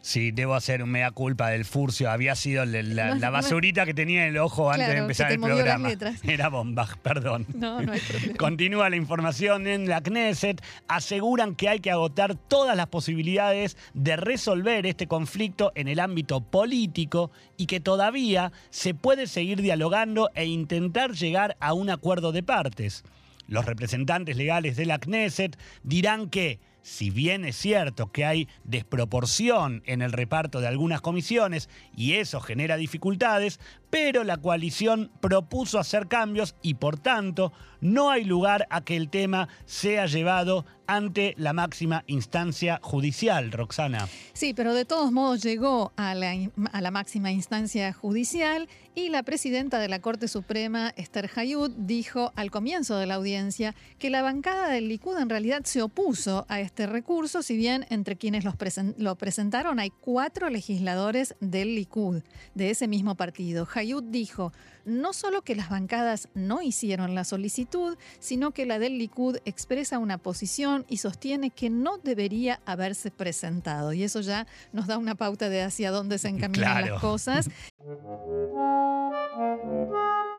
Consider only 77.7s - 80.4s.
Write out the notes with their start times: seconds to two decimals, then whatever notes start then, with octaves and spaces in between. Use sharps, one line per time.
77.81 D3
77.96 G#2
78.14 E2
78.52 C#4
79.10 D5
79.34 A#3
79.54 D2
79.90 G#4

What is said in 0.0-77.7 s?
Sí, debo hacer un mea culpa del furcio. Había sido la, basurita que tenía en el ojo antes de empezar el programa. Era Bombach, perdón. No, no hay problema. Continúa la información en la Knesset. Aseguran que hay que agotar todas las posibilidades de resolver este conflicto en el ámbito político y que todavía se puede seguir dialogando e intentar llegar a un acuerdo de partes. Los representantes legales de la Knesset dirán que si bien es cierto que hay desproporción en el reparto de algunas comisiones y eso genera dificultades, pero la coalición propuso hacer cambios y por tanto no hay lugar a que el tema sea llevado ante la máxima instancia judicial, Roxana. Sí, pero de todos modos llegó a la, máxima instancia judicial y la presidenta de la Corte Suprema, Esther Hayud, dijo al comienzo de la audiencia que la bancada del Likud en realidad se opuso a este recurso, si bien entre quienes lo presentaron hay cuatro legisladores del Likud, de ese mismo partido. Hayud dijo, no solo que las bancadas no hicieron la solicitud, sino que la del Likud expresa una posición y sostiene que no debería haberse presentado. Y eso ya nos da una pauta de hacia dónde se encaminan las cosas.